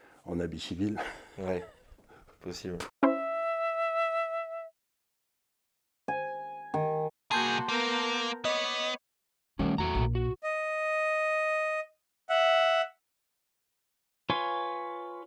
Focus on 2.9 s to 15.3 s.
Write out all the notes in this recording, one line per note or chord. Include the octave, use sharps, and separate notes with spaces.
C#4 E4 C5 E5
G#5
D#3
C2 A#3 F#4 G#4 A5 C6 G6
A#3 B3 A#4
B3 C#5 D#5 D6
D#3 G3 A3 C#4
E2 A3 F#4 A#5
A#1 A#2
F#4
D#5
E5 F#5
F4 B4 C#5 G#5 C6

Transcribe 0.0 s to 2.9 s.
en habit civil. Oui, possible.